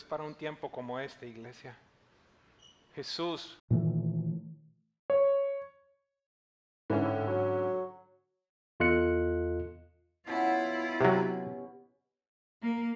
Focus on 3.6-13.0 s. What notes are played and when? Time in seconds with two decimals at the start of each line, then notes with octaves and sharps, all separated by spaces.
3.70 A#2 D#3 E3 A3
5.10 C#5
6.90 G#2 D3 E3 C#4
7.05 A2
7.27 F#3
8.80 E2 F4 A4 D#5 F#6 C#7
10.27 B2 C#4 E4 F4 F#5
11.01 C3 F#3 G4
12.62 A#3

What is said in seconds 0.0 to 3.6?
para un tiempo como este, iglesia. Jesús,